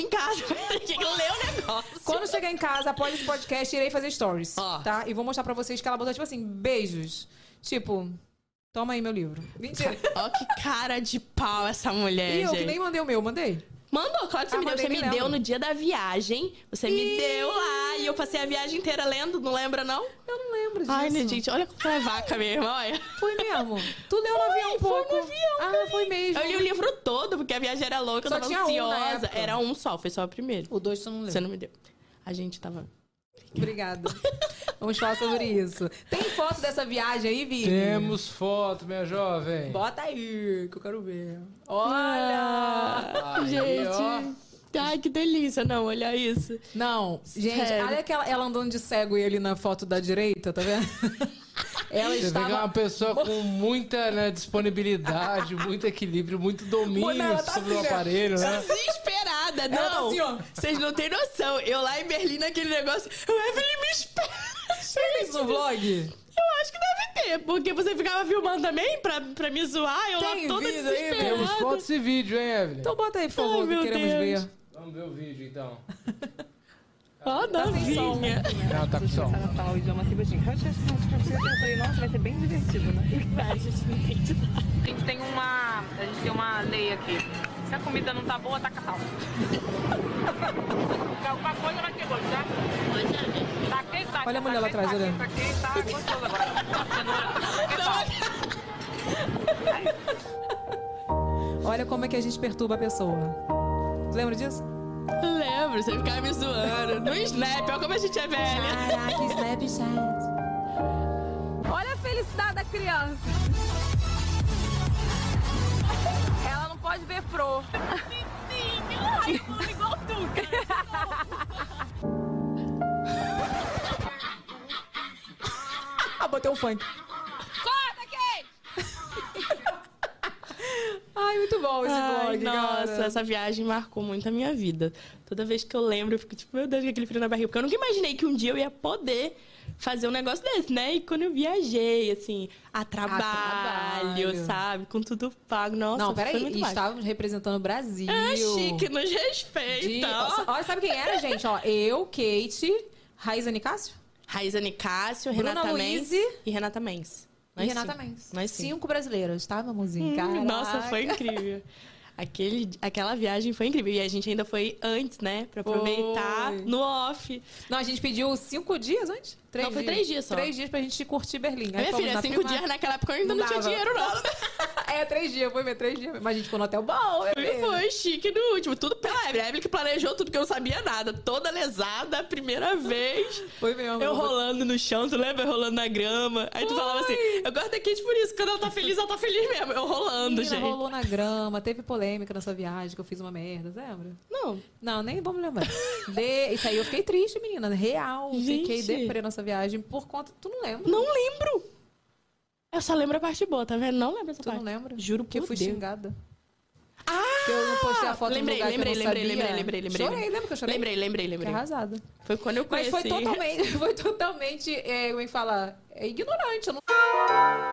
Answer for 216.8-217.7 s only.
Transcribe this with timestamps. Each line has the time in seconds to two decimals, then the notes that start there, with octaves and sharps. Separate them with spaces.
216.88 F4 A#4 B4 F6
217.13 F#4 D#5
217.28 D2 A4 G5 B5